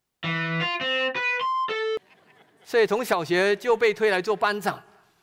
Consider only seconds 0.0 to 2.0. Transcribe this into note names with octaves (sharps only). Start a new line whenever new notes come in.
E3
F4
C4
B4
C6
A4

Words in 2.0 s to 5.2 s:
所以从小学就被推来做班长。